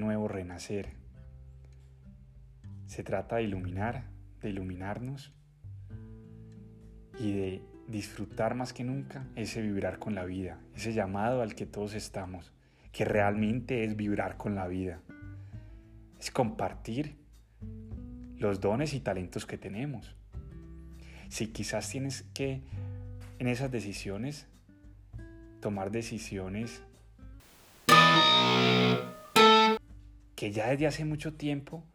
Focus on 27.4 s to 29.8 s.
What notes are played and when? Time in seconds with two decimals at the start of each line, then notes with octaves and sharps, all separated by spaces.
27.89 E2 E3 D5 D#5
28.15 B1 A#5
29.36 A3 A4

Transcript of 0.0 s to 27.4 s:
nuevo renacer. Se trata de iluminar, de iluminarnos y de disfrutar más que nunca ese vibrar con la vida, ese llamado al que todos estamos, que realmente es vibrar con la vida. Es compartir los dones y talentos que tenemos. Si quizás tienes que en esas decisiones tomar decisiones